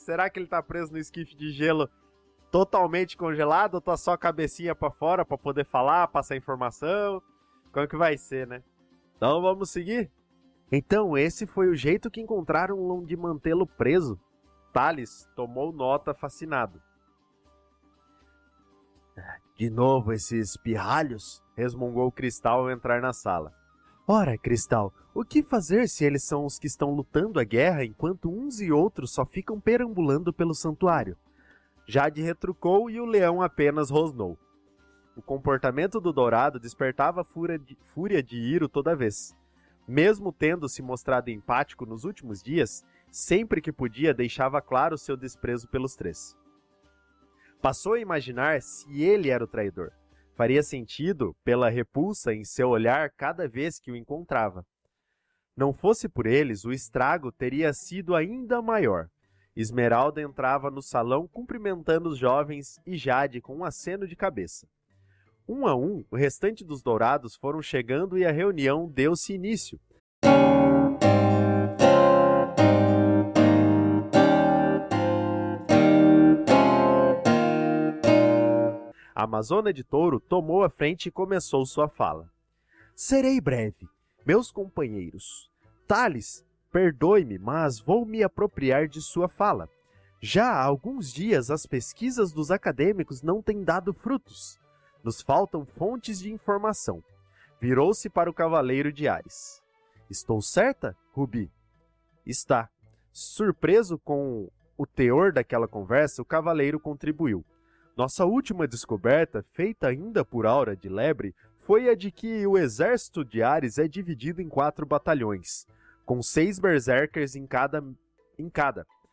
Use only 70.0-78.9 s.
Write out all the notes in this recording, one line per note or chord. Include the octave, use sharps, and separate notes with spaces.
D#2 C#3 G3 C#4
G#2 G3 C4
F2 C#3 F3 G#3 C4
G#2 G3 C4 D#4
G#2 D#3 G3 A#3 D#4
D#2 D#3 G3 C#4 G4
G#2 F3 C4
D#2 D#3 G3 A#3 D#4
F2 C3 F3 G#3 C#4
D#3 A#3 F4
A#2 G#3 D#4